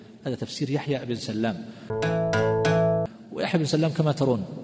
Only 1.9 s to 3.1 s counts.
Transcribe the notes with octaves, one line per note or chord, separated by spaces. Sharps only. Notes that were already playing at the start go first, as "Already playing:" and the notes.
Already playing: A2
E3
A2
E3